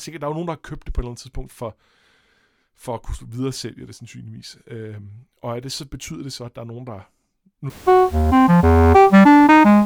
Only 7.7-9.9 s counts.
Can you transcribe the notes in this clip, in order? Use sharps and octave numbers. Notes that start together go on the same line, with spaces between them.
F#4
D#2
C4
F3
E2
G4
G3
D4
D#4
G#3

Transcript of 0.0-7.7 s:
sikkert der er jo nogen, der har købt det på et eller andet tidspunkt for for at kunne videre sælge det sandsynligvis. Øh, og er det så betyder det så, at der er nogen, der nu